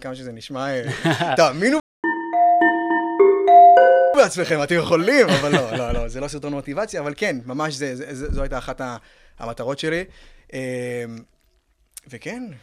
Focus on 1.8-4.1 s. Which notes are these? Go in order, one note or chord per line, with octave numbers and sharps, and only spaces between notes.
E4
F5
E4
E4
G4
F5
C5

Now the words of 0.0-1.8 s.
כמה שזה נשמע, אה, תאמינו